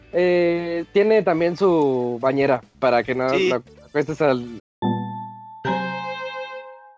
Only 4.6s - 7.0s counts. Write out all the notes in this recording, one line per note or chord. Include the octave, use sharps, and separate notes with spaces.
A#2 G3 B3 A5
C3 F#3 C5 G#5 A#5 G6